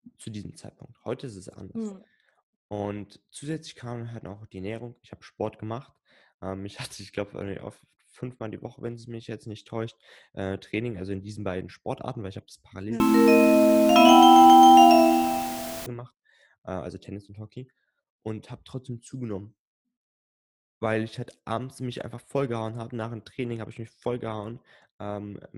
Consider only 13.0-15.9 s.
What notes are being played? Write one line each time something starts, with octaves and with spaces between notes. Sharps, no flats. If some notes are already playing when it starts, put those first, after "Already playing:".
Already playing: A3 C4 E4
A#4
D#5
F5
B3 E4 E5
F#5
G5
G5
G5
G5
G5
F5
E5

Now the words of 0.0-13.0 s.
zu diesem Zeitpunkt. Heute ist es anders. Mhm. Und zusätzlich kam halt auch die Ernährung. Ich habe Sport gemacht. Ähm, ich hatte, ich glaube, auf fünfmal die Woche, wenn es mich jetzt nicht täuscht, äh, Training, also in diesen beiden Sportarten, weil ich habe das parallel ja.